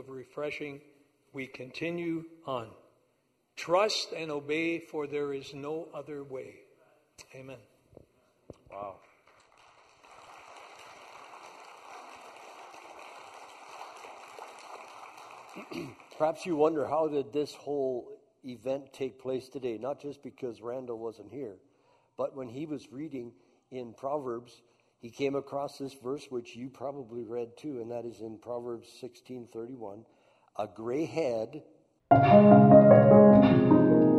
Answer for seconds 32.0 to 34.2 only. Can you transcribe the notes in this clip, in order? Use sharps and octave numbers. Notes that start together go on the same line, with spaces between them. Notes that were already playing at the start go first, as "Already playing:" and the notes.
C#3 F5
G#3 D#5
C#3 F5
C#4 D#5
C#3 C#5
G#3 G#4
C3
F3
D#4
A#3